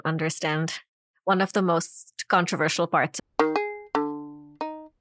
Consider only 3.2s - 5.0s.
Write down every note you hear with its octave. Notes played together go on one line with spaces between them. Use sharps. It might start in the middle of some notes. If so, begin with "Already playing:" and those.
D#3
G#4
D3
D#4